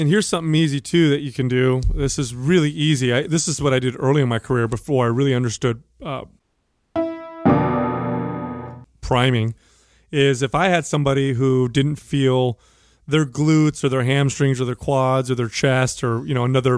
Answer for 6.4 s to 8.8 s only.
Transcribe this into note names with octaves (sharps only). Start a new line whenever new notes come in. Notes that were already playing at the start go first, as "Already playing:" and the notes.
E4
F2 B2 D3 A#3 D4 D6